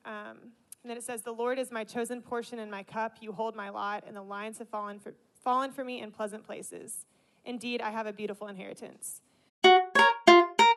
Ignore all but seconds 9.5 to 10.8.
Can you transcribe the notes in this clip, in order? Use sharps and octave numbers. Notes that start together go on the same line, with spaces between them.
F#4
A#4 C#5
F4
A#4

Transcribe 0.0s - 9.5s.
Um, and then it says, The Lord is my chosen portion and my cup. You hold my lot, and the lines have fallen for, fallen for me in pleasant places. Indeed, I have a beautiful inheritance.